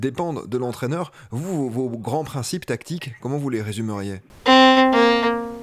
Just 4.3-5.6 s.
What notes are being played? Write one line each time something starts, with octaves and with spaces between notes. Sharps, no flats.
C4
A#3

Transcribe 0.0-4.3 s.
dépendent de l'entraîneur. Vous, vos, vos, grands principes tactiques, comment vous les résumeriez?